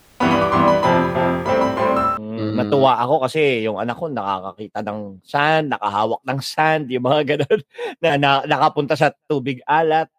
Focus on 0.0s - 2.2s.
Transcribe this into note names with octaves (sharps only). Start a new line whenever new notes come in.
G2 E3 G3 B3 B5
B5
D6
G2 E3 G3 B3 C6
B5
F2 C3 F3 B5
F2 C3 F3
A2 G3 C4 B5
B5
A2 G3 C4 C6
E6